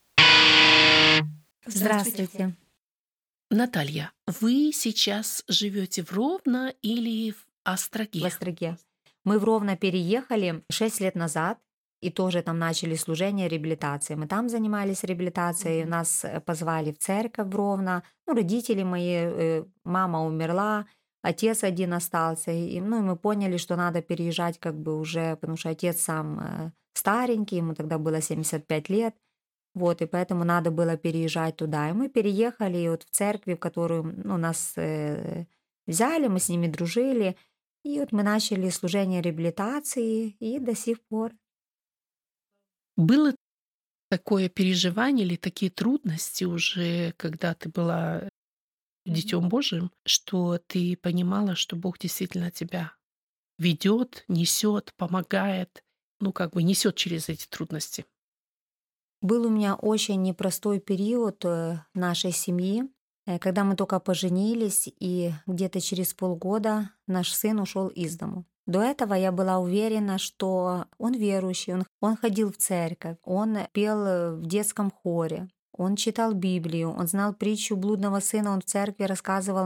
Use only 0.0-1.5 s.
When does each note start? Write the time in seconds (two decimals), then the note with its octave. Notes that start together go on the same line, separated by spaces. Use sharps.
0.19 D#3 B4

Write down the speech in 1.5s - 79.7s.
Здравствуйте. Наталья, вы сейчас живете в Ровно или в Остроге? В Остроге. Мы в Ровно переехали 6 лет назад, и тоже там начали служение реабилитации. Мы там занимались реабилитацией, нас э, позвали в церковь в Ровно. Ну, родители мои, э, мама умерла, отец один остался. И, ну, и мы поняли, что надо переезжать как бы уже, потому что отец сам э, старенький, ему тогда было 75 лет– вот, и поэтому надо было переезжать туда. И мы переехали и вот в церкви, в которую ну, нас э, взяли, мы с ними дружили. И вот мы начали служение реабилитации и до сих пор. Было такое переживание или такие трудности уже, когда ты была Детем Божьим, что ты понимала, что Бог действительно тебя ведет, несет, помогает, ну как бы несет через эти трудности. Был у меня очень непростой период э, нашей семьи, э, когда мы только поженились, и где-то через полгода наш сын ушел из дому. До этого я была уверена, что он верующий, он, он ходил в церковь, он пел в детском хоре, он читал Библию, он знал притчу блудного сына, он в церкви рассказывал